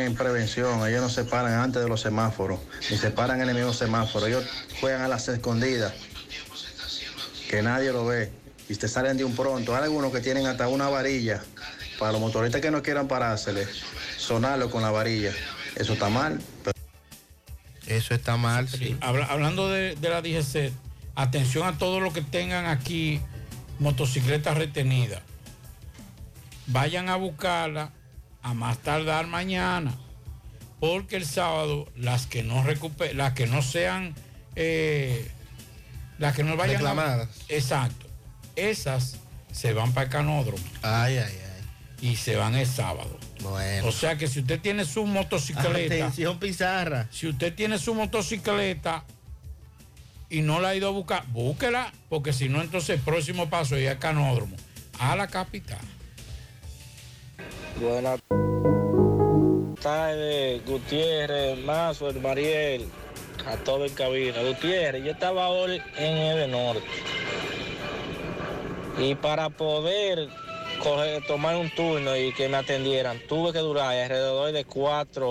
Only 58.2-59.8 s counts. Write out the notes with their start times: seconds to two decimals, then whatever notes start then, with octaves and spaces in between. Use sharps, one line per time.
58.31 G#1 B4
58.64 G#2 D#3 B4
58.93 F#4
58.98 G#1 G#4
59.19 G#4
59.30 G#2 D#3
59.41 F#4